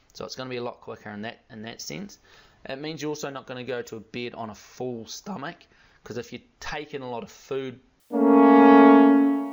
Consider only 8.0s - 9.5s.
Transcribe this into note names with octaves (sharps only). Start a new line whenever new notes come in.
A3 A#3 C#4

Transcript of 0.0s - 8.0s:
So it's going to be a lot quicker in that in that sense. It means you're also not going to go to bed on a full stomach because if you're taking a lot of food